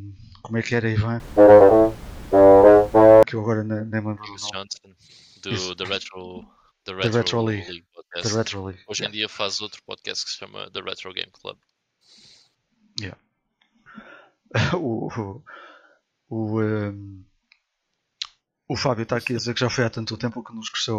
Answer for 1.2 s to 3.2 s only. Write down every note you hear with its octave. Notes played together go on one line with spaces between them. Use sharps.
G#2
G#2
G2
A2
G2
G#2
A2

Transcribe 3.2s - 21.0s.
Que eu agora nem, nem lembro do nome. Johnson, do The Retro, The Retro, The Retro League. League The Retro League. Hoje em dia faz outro podcast que se chama The Retro Game Club. Yeah. o, o, o um, o Fábio está aqui a dizer que já foi há tanto tempo que nos cresceu